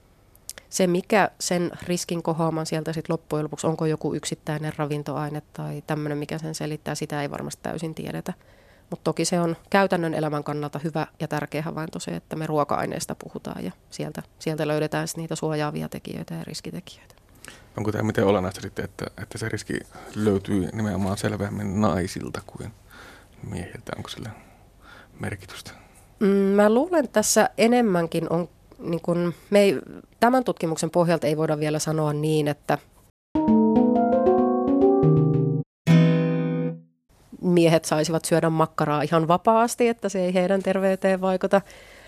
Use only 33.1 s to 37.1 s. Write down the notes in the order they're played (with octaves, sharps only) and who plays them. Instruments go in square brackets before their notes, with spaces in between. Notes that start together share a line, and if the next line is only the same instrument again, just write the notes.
[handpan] D#4
A3
B3
F5
C5
F#4
B3
C#4
G4
D#3
C3
C3
[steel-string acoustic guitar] E3 F#3 A3 B3 C4 D#4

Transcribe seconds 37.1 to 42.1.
miehet saisivat syödä makkaraa ihan vapaasti, että se ei heidän terveyteen vaikuta,